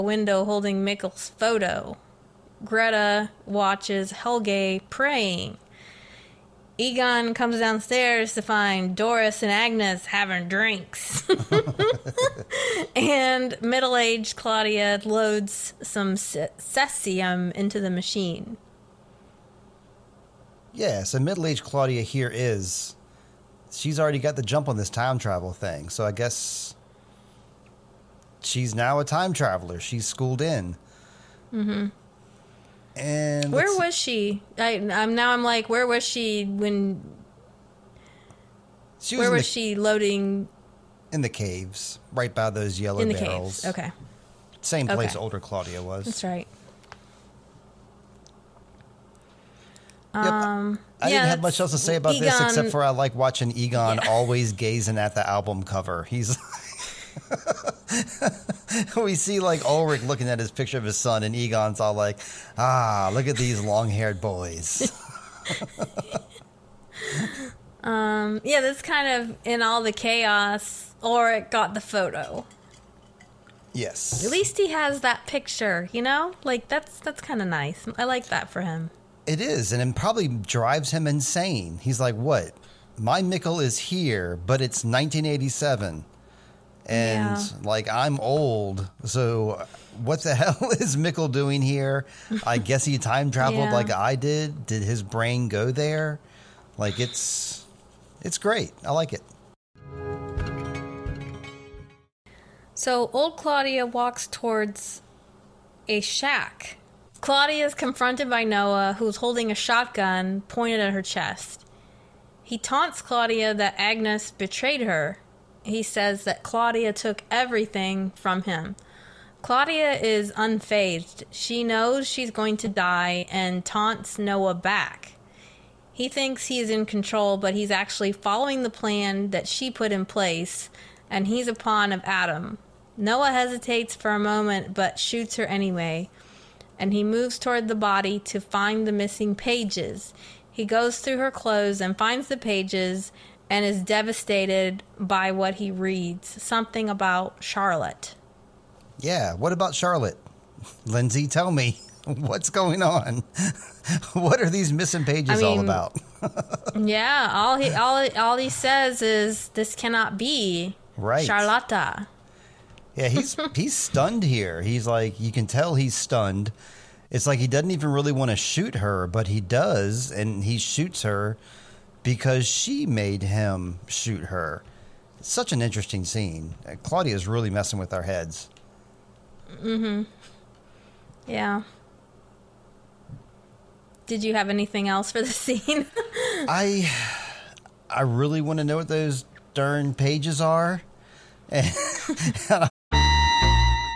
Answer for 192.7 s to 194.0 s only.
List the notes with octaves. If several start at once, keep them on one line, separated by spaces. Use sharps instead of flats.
D2 A#5 B6
A#1